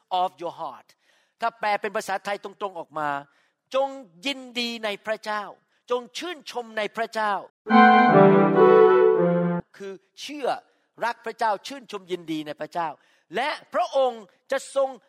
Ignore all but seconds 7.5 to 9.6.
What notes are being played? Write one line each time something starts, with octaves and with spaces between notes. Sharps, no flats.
A3 B3 F#5 G5 C6
D3 E3 G3
F#4 A4 B4
F3